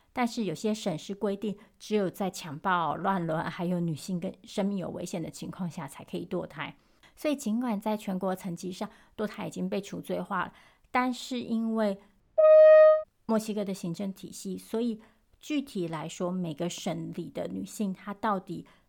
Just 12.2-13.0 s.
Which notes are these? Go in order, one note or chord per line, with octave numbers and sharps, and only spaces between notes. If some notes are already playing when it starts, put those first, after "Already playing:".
D#5